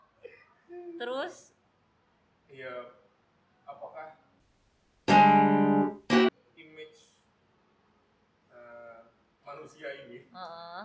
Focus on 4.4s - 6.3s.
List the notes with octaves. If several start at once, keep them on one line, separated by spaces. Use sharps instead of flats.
D3 G3 G#3
A#3 E4 F#4 G4